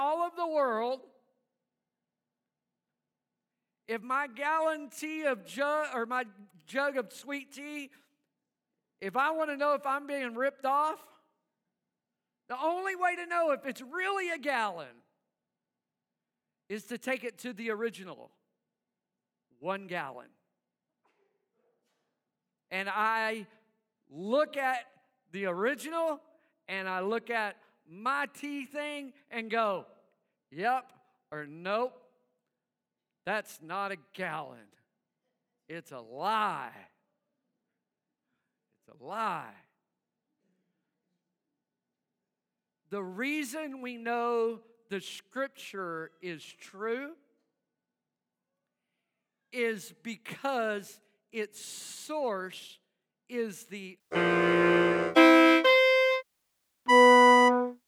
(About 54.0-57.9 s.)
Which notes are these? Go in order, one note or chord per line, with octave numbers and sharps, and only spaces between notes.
E2 A#2 F3
C4 E4
C5
B3 B4 B5